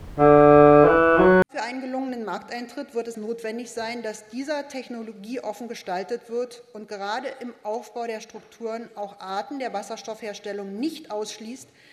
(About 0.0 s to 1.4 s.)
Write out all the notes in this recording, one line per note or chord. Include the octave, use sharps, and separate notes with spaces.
D3
E3
F#3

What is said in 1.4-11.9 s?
Für einen gelungenen Markteintritt wird es notwendig sein, dass dieser Technologie offen gestaltet wird und gerade im Aufbau der Strukturen auch Arten der Wasserstoffherstellung nicht ausschließt,